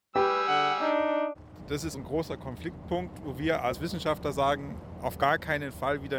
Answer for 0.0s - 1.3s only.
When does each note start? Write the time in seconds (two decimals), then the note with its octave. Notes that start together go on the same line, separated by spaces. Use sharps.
0.16 G3 G4 G#4 B4 E6
0.49 D3 F#5
0.82 D4 D#4